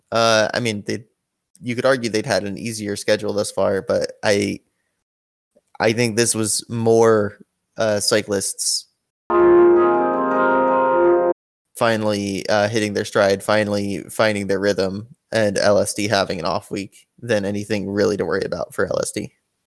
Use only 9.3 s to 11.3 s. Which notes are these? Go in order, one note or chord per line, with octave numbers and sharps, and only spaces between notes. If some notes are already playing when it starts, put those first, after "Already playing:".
Already playing: G#2 A#3 D#4 F4 G#4 A#4
F3
A#3
C4 G#4
C3
C4
G#3 A#4
C3
G#3
F3
F3